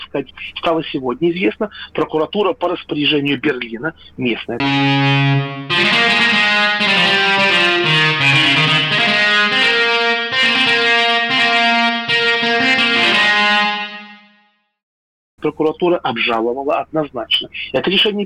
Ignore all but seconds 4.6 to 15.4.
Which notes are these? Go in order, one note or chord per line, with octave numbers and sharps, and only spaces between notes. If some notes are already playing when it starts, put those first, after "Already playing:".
Already playing: C#3
F3
G3
G#3
A#3
G#3
A#3
G#3
G#3
G3
F3
G3
G3
F3
D#3
C#3
D#3
C#3
D#3
D#3
G#3
A#3
G#3
C4
A#3
C4
A#3
C4
A#3
C4
A#3
A#3
A#3
C4
A#3
F3
G3
G#3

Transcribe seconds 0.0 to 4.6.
сказать, стало сегодня известно, прокуратура по распоряжению Берлина, местная